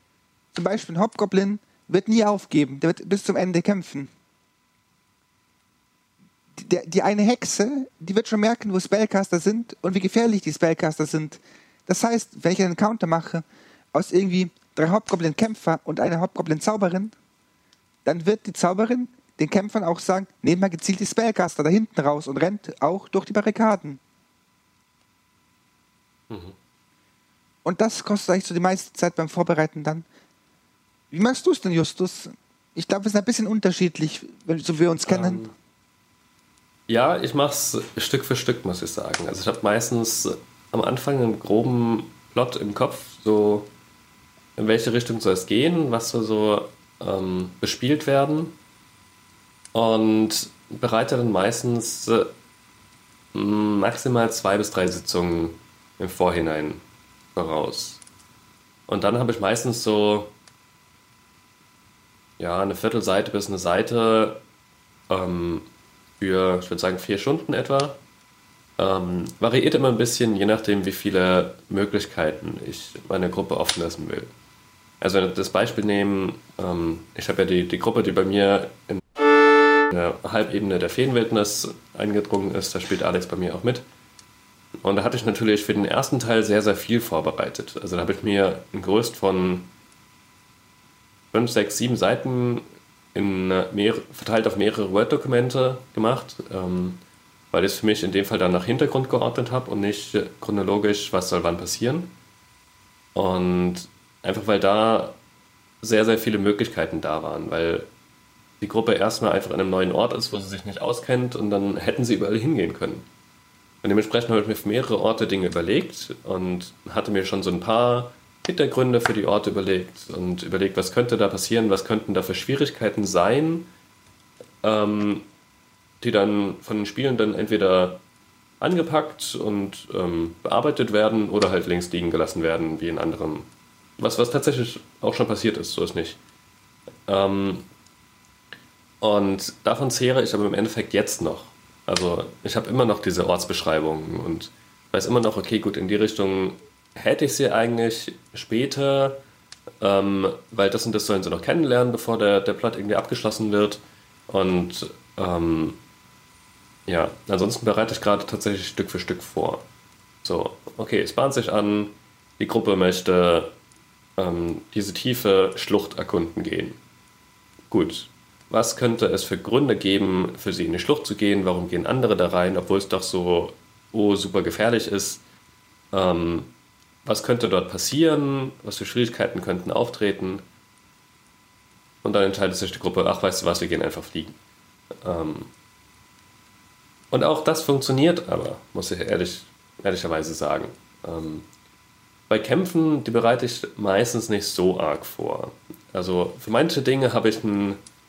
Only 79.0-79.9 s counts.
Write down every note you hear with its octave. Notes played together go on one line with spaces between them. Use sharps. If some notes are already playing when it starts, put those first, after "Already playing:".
D4 A4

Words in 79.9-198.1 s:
der Halbebene der Feenwildnis eingedrungen ist, da spielt Alex bei mir auch mit. Und da hatte ich natürlich für den ersten Teil sehr, sehr viel vorbereitet. Also da habe ich mir ein Gerüst von 5, 6, 7 Seiten in mehr, verteilt auf mehrere Word-Dokumente gemacht, ähm, weil ich es für mich in dem Fall dann nach Hintergrund geordnet habe und nicht chronologisch, was soll wann passieren. Und einfach weil da sehr, sehr viele Möglichkeiten da waren, weil die Gruppe erstmal einfach an einem neuen Ort ist, wo sie sich nicht auskennt und dann hätten sie überall hingehen können. Und dementsprechend habe ich mir für mehrere Orte Dinge überlegt und hatte mir schon so ein paar Hintergründe für die Orte überlegt und überlegt, was könnte da passieren, was könnten da für Schwierigkeiten sein, ähm, die dann von den Spielenden entweder angepackt und ähm, bearbeitet werden oder halt links liegen gelassen werden, wie in anderen was, was tatsächlich auch schon passiert ist, so ist nicht. Ähm, und davon zehre ich aber im Endeffekt jetzt noch. Also ich habe immer noch diese Ortsbeschreibungen und weiß immer noch, okay, gut, in die Richtung hätte ich sie eigentlich später, ähm, weil das und das sollen sie noch kennenlernen, bevor der, der Plot irgendwie abgeschlossen wird. Und ähm, ja, ansonsten bereite ich gerade tatsächlich Stück für Stück vor. So, okay, es bahnt sich an, die Gruppe möchte ähm, diese tiefe Schlucht erkunden gehen. Gut, was könnte es für Gründe geben, für sie in die Schlucht zu gehen? Warum gehen andere da rein, obwohl es doch so oh, super gefährlich ist? Ähm, was könnte dort passieren? Was für Schwierigkeiten könnten auftreten? Und dann entscheidet sich die Gruppe, ach, weißt du was, wir gehen einfach fliegen. Ähm, und auch das funktioniert aber, muss ich ehrlich, ehrlicherweise sagen. Ähm, bei Kämpfen, die bereite ich meistens nicht so arg vor. Also für manche Dinge habe ich ein,